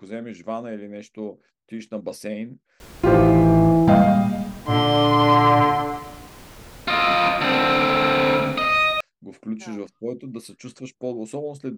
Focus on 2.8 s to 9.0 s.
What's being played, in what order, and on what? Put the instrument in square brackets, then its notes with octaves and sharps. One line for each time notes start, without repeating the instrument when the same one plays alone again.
[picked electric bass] A1 D#3 [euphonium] E3 [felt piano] F4 G4 C5
[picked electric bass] A#2 G3 G#3 [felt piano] D#5 F5 G5
[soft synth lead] A#2 [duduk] D3 [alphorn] D4 [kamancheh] C6
[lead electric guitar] F4 D#5
D3 C4
D#5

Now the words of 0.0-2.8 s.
вземеш вана или нещо, тиш на басейн,